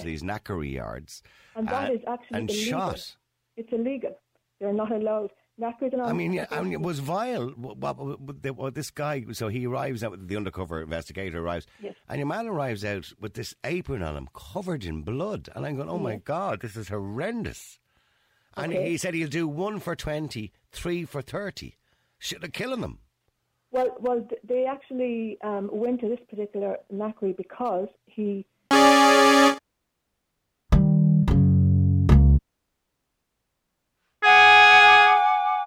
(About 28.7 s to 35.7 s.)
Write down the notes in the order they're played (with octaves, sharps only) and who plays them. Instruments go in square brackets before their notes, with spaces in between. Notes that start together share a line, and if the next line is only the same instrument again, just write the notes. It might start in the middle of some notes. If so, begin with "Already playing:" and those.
[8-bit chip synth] C#4 G#4 D5
[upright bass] D#3 G3
F#2 C#3
C#2 A#3
[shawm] G#4 [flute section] F#5 G#5 D6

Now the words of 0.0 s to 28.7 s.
to these knackery yards and that uh, is actually and illegal. shot. It's illegal. They're not allowed. I mean, yeah, I mean, it was vile. What, this guy, so he arrives out, the undercover investigator arrives, Yes. and your man arrives out with this apron on him, covered in blood. And I'm going, oh my Yes. God, this is horrendous. And Okay. he said he'll do one for 20, three for 30. Should have killing them. Well, well, they actually um, went to this particular knackery because he